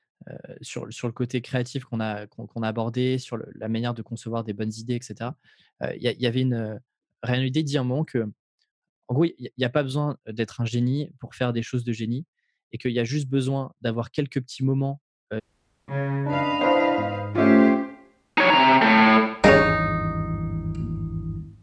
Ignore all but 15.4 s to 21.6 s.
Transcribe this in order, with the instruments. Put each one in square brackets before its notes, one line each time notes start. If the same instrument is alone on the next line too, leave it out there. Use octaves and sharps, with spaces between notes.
[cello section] C#3
[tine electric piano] D4 [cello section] B4 D#5 F5
[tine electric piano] B3 D4 E4 [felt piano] C5
[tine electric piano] G#2
[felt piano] A3 F4 [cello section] C#4 G4 C5
[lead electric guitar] D#4 C#5
C3 A#5
A2 A3
[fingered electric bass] G#1 E2 G2 [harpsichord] G3 G#3 C#4 [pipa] D#4